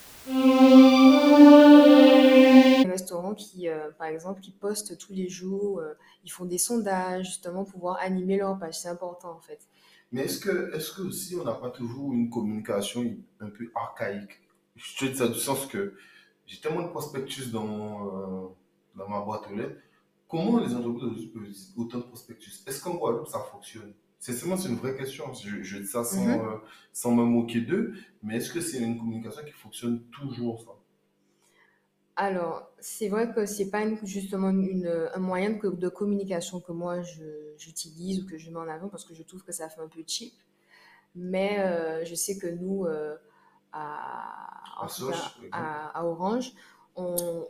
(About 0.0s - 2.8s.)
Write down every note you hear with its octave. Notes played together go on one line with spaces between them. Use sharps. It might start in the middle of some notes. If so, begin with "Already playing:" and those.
C4
D6
D4
C4
C4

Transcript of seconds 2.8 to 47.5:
restaurants qui, euh, par exemple, qui postent tous les jours, euh, ils font des sondages justement pour pouvoir animer leur page. C'est important en fait. Mais est-ce que, est-ce que aussi on n'a pas toujours une communication un peu archaïque? Je te dis ça du sens que j'ai tellement de prospectus dans, dans ma boîte aux lettres. Comment les entreprises peuvent autant de prospectus? Est-ce qu'en Guadeloupe ça fonctionne? C'est c'est une vraie question. Je, je dis ça sans, Mhm. euh, sans me moquer d'eux, mais est-ce que c'est une communication qui fonctionne toujours, ça? Alors, c'est vrai que c'est pas une- justement une, un moyen de, de communication que moi j'utilise ou que je mets en avant parce que je trouve que ça fait un peu cheap. Mais euh, je sais que nous, euh, à, cas, Orange, on,